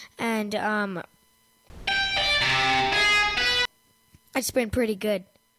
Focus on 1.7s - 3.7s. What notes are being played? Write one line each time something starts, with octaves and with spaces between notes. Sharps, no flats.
G5
D5
C3
G#4
B4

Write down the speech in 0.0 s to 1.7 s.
and um,